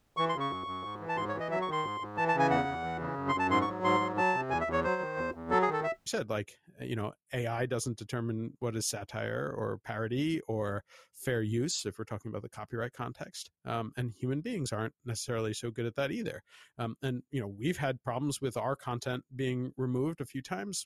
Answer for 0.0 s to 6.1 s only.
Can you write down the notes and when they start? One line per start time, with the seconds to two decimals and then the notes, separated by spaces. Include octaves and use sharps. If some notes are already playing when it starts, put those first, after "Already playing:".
0.17 E3 C#6
0.29 C6
0.35 C#3
0.40 C#6
0.51 F#2
0.67 F#2
0.83 G#2
1.00 E3
1.09 A5
1.17 G#2 C6
1.29 C#5
1.34 E3
1.40 D#5
1.51 F#3 E5
1.62 C#6
1.68 D#3 C6
1.84 G#2
2.00 G#2
2.17 E3 A5
2.28 A5
2.34 C#3 G#5
2.50 E2 F#5
2.68 E2
2.84 E3
3.01 C#3
3.17 F#2
3.29 C6
3.34 F#2
3.39 A5
3.50 G#2 C6
3.62 C#6
3.68 F#3
3.83 G#2 C6
4.00 F#3
4.16 F#3 A5
4.34 C3
4.50 E2 G#5
4.61 E5
4.67 E2
4.72 C#5
4.84 F#3 C5
5.01 D#3
5.18 E2
5.34 E2
5.50 F#3 A4
5.62 G#4
5.67 D#3
5.73 A4
5.84 E5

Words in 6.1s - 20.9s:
said like you know ai doesn't determine what is satire or parody or fair use if we're talking about the copyright context um, and human beings aren't necessarily so good at that either. Um, and you know we've had problems with our content being removed a few times.